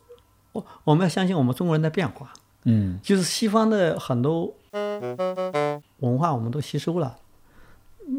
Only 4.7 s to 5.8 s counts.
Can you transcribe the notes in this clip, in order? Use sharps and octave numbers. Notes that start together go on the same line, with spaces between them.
G#3
B2
F#3
F#3
D3